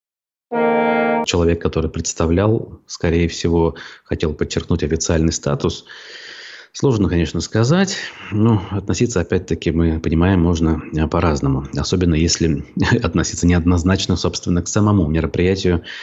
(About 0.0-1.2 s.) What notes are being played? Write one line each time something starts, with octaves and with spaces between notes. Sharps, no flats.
F2 D#3 A#3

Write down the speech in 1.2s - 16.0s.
человек, который представлял, скорее всего, хотел подчеркнуть официальный статус, Сложно, конечно, сказать, но относиться, опять-таки, мы понимаем, можно э, по-разному. Особенно если относиться неоднозначно, собственно, к самому мероприятию,